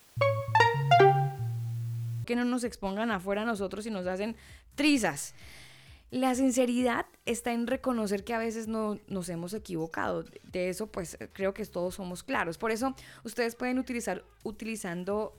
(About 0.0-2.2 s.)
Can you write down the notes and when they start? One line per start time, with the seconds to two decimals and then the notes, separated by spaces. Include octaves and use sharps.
0.17 A#2
0.21 A2 C#5 C#6
0.48 A2
0.55 A5
0.60 A#4 A#5
0.74 C#3
0.91 A#2 F5
0.99 C#3 G4 G5
1.39 A#2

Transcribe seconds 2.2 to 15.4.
que no nos expongan afuera nosotros y nos hacen trizas. La sinceridad está en reconocer que a veces no, nos hemos equivocado. De eso, pues creo que todos somos claros. Por eso, ustedes pueden utilizar, utilizando,